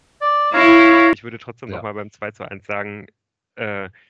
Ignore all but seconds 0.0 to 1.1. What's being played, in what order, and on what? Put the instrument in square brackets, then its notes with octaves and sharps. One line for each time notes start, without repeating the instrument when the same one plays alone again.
[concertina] D5
[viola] E4 [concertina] C#5 F5 A#5